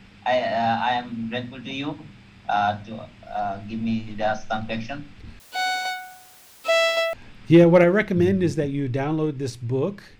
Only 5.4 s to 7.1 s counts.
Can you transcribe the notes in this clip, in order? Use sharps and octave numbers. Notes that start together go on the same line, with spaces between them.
F#5
E5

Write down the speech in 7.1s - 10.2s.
Yeah, what I recommend is that you download this book.